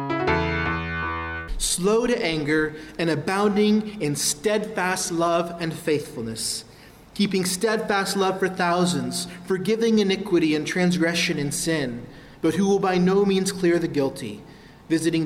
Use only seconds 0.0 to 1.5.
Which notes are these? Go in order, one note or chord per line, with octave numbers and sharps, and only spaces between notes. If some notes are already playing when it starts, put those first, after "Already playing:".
Already playing: C#3
E4
F#4
E2 E4 A4
E2
E3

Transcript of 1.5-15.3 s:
slow to anger, and abounding in steadfast love and faithfulness, keeping steadfast love for thousands, forgiving iniquity and transgression and sin, but who will by no means clear the guilty, visiting